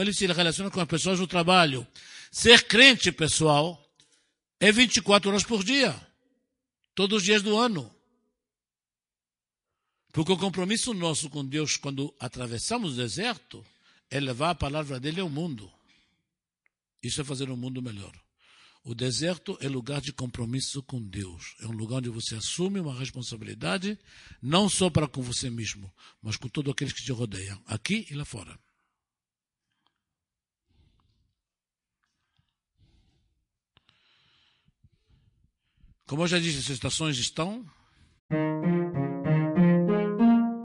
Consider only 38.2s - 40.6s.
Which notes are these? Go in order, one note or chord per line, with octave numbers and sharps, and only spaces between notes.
D#3
F3
C#3
D#3
F3
G#3
A#3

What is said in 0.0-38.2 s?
ele se relaciona com as pessoas no trabalho. Ser crente, pessoal, é 24 horas por dia, todos os dias do ano. Porque o compromisso nosso com Deus, quando atravessamos o deserto, é levar a palavra dele ao mundo. Isso é fazer um mundo melhor. O deserto é lugar de compromisso com Deus. É um lugar onde você assume uma responsabilidade, não só para com você mesmo, mas com todos aqueles que te rodeiam, aqui e lá fora. Como eu já disse, as estações estão